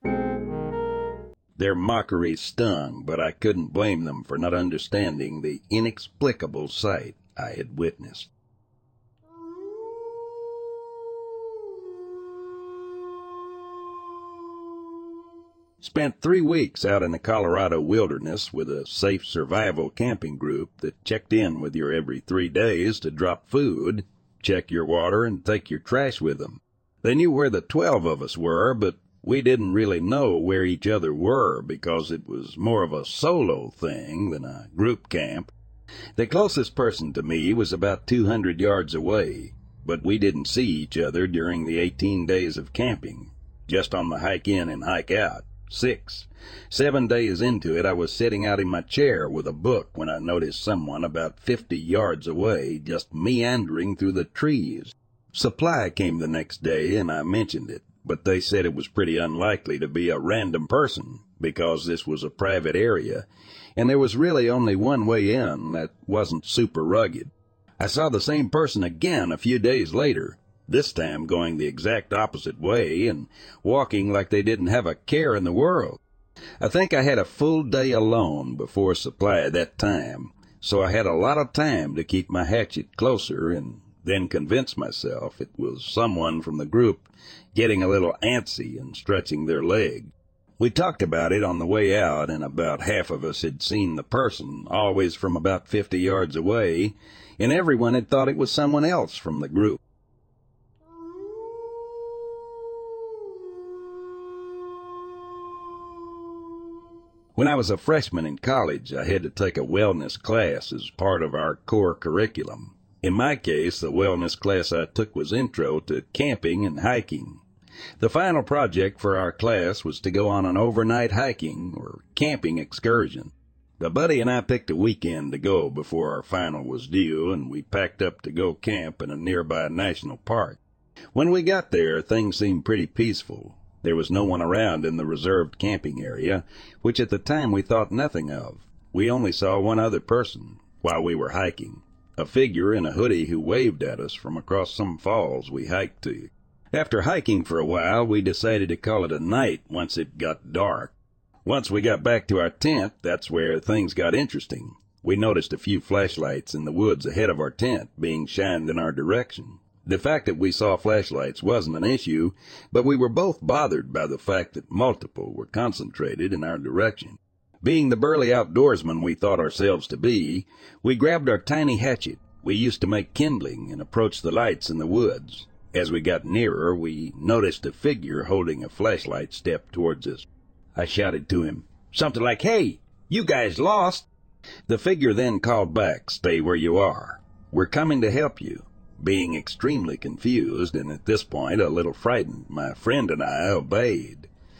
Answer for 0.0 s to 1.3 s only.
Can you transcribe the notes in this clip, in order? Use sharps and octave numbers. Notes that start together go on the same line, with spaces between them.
B1 G#3 C4 C#7
D#3
A#4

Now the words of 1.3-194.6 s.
Their mockery stung, but I couldn't blame them for not understanding the inexplicable sight I had witnessed. Spent three weeks out in the Colorado wilderness with a safe survival camping group that checked in with you every three days to drop food, check your water, and take your trash with them. They knew where the twelve of us were, but we didn't really know where each other were because it was more of a solo thing than a group camp. The closest person to me was about 200 yards away, but we didn't see each other during the 18 days of camping, just on the hike in and hike out. Six. Seven days into it, I was sitting out in my chair with a book when I noticed someone about fifty yards away just meandering through the trees. Supply came the next day and I mentioned it, but they said it was pretty unlikely to be a random person because this was a private area and there was really only one way in that wasn't super rugged. I saw the same person again a few days later, this time going the exact opposite way and walking like they didn't have a care in the world. I think I had a full day alone before supply that time, so I had a lot of time to keep my hatchet closer and then convince myself it was someone from the group getting a little antsy and stretching their leg. We talked about it on the way out, and about half of us had seen the person, always from about fifty yards away, and everyone had thought it was someone else from the group. When I was a freshman in college, I had to take a wellness class as part of our core curriculum. In my case, the wellness class I took was intro to camping and hiking. The final project for our class was to go on an overnight hiking or camping excursion. The buddy and I picked a weekend to go before our final was due, and we packed up to go camp in a nearby national park. When we got there, things seemed pretty peaceful. There was no one around in the reserved camping area, which at the time we thought nothing of. We only saw one other person while we were hiking, a figure in a hoodie who waved at us from across some falls we hiked to. After hiking for a while, we decided to call it a night once it got dark. Once we got back to our tent, that's where things got interesting. We noticed a few flashlights in the woods ahead of our tent being shined in our direction. The fact that we saw flashlights wasn't an issue, but we were both bothered by the fact that multiple were concentrated in our direction. Being the burly outdoorsmen we thought ourselves to be, we grabbed our tiny hatchet we used to make kindling and approached the lights in the woods. As we got nearer, we noticed a figure holding a flashlight step towards us. I shouted to him, something like, Hey, you guys lost! The figure then called back, Stay where you are. We're coming to help you. Being extremely confused and at this point a little frightened, my friend and I obeyed.